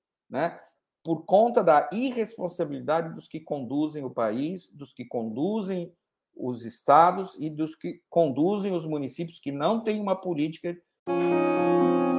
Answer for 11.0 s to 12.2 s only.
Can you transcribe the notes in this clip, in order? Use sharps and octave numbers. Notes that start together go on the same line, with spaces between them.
F3 C#4
D#4
F3
C4